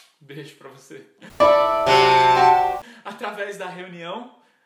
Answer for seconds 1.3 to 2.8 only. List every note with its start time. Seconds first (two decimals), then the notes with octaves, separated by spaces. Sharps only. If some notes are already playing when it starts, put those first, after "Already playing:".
1.40 E4 A4 D5 E5
1.86 C3 F#3 A5
2.35 F#4 G4 C5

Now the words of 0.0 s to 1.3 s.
beijo para você.